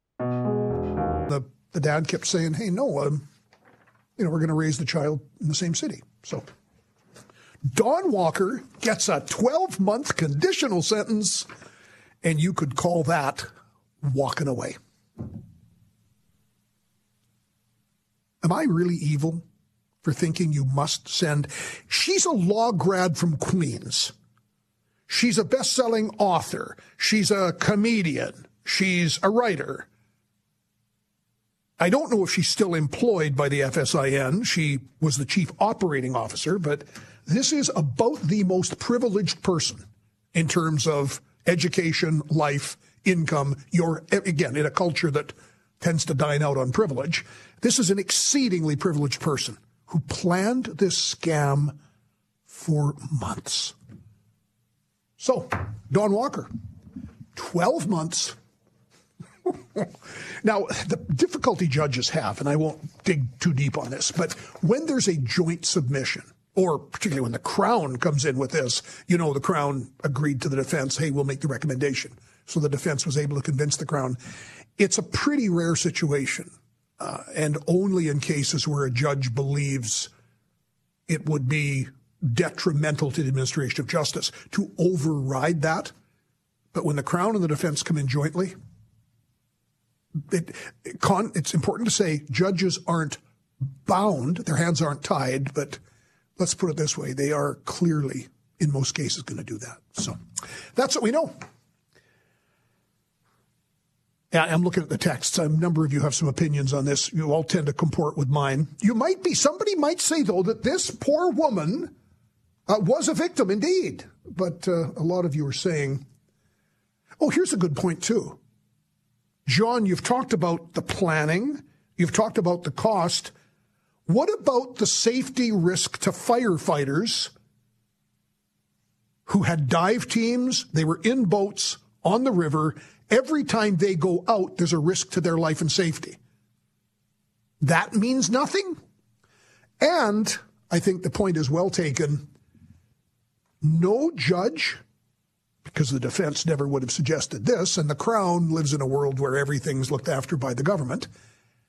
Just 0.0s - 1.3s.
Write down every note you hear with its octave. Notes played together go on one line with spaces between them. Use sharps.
B2
G#3
E1
D#2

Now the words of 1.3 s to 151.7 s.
the, the dad kept saying, hey, no, um, you know, we're going to raise the child in the same city. So Dawn Walker gets a 12 month conditional sentence, and you could call that walking away. Am I really evil for thinking you must send? She's a law grad from Queens. She's a best selling author. She's a comedian. She's a writer. I don't know if she's still employed by the FSIN. She was the chief operating officer, but this is about the most privileged person in terms of education, life, income. You're, again, in a culture that tends to dine out on privilege. This is an exceedingly privileged person who planned this scam for months. So, Dawn Walker, 12 months. now, the difficulty judges have, and I won't dig too deep on this, but when there's a joint submission, or particularly when the Crown comes in with this, you know, the Crown agreed to the defense, hey, we'll make the recommendation. So the defense was able to convince the Crown. It's a pretty rare situation, uh, and only in cases where a judge believes it would be detrimental to the administration of justice to override that. But when the Crown and the defense come in jointly, it, it con, it's important to say judges aren't bound, their hands aren't tied, but let's put it this way they are clearly, in most cases, going to do that. So that's what we know. I'm looking at the texts. A number of you have some opinions on this. You all tend to comport with mine. You might be, somebody might say, though, that this poor woman uh, was a victim indeed. But uh, a lot of you are saying, oh, here's a good point, too. John, you've talked about the planning, you've talked about the cost. What about the safety risk to firefighters who had dive teams? They were in boats on the river. Every time they go out, there's a risk to their life and safety. That means nothing. And I think the point is well taken. No judge, because the defense never would have suggested this, and the Crown lives in a world where everything's looked after by the government.